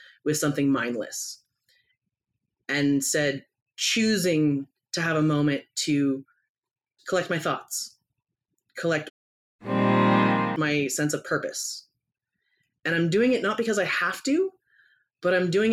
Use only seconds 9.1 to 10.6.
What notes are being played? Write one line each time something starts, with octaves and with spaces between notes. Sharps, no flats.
A#2 D#3 F3 G3 G#3 C4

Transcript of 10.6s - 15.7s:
my sense of purpose. And I'm doing it not because I have to, but I'm doing